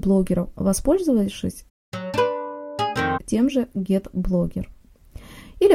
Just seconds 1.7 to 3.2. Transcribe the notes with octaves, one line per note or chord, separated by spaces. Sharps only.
F#3
D4 B4
G#4
F2 D#3 C4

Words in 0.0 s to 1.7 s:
блогеров, воспользовавшись